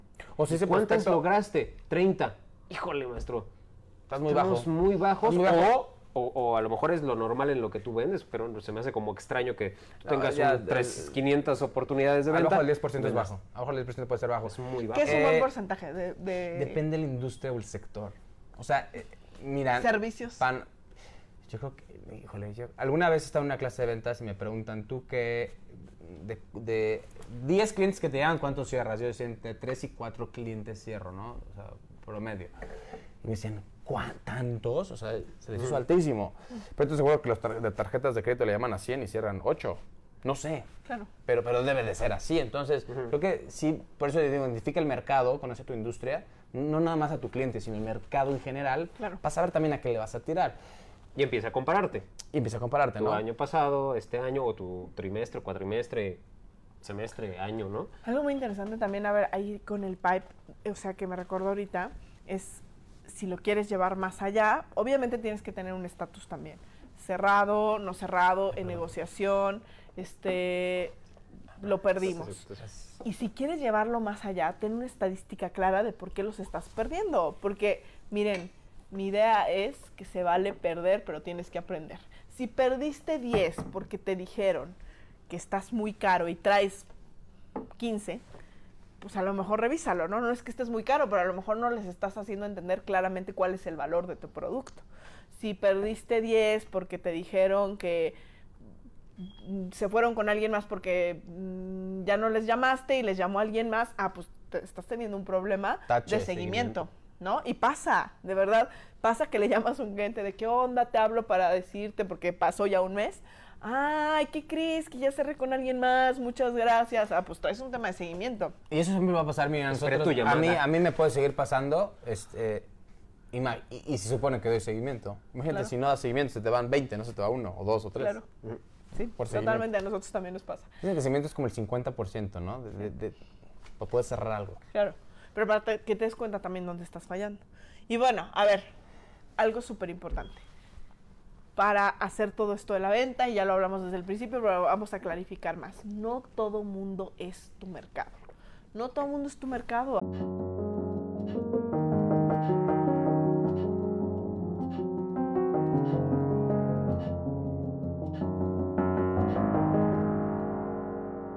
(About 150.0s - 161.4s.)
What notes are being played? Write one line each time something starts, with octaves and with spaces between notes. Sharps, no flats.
F#2
F#2
F#2
G#3
F#2
F#2
G#2
A#3
A#3
D#3
G#2
D#3
D#3
F#3
D#3
C#4
D#3
F#3
F#2
G#3
G#3
F#2
G#1
F3
C4
F#3
F#3
C4
F#4
D#3
C#3
F#1
C#3
G#3
G#3
F#1
F2
F2
C#3
F2
F2
F2
D#3
F#2
F#2
F#2
F#2
F#2
G#1
G#1
D#3
G#3
G#3